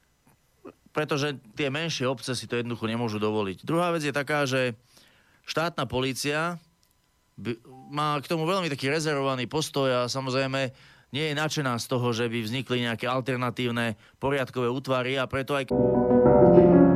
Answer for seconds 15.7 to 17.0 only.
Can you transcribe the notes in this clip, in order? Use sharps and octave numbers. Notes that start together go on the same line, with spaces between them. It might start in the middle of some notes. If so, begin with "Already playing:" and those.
Already playing: C2 B3
B2
B3
B3
C2
F3
F3
C#4